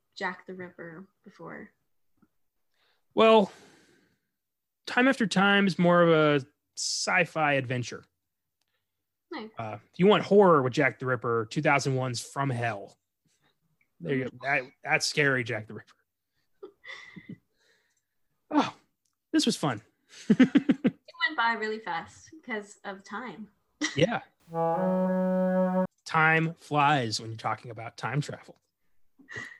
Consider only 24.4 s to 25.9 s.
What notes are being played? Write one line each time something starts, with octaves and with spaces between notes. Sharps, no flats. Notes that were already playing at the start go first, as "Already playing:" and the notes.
E3
F#3
F#3